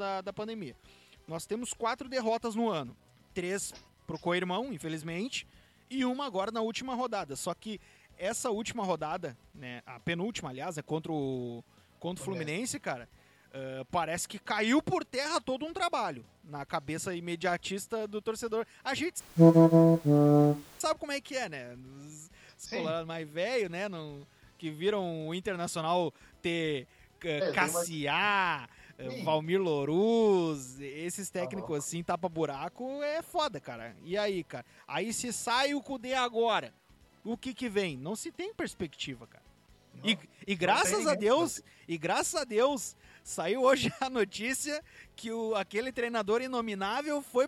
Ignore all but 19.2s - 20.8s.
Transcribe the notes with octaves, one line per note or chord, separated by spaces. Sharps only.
E3
E3
E3
D3